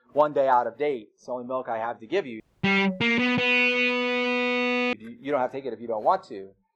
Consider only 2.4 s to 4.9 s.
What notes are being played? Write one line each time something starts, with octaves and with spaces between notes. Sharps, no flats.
G3
A#3
B3
B3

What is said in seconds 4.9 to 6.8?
You don't have to take it if you don't want to.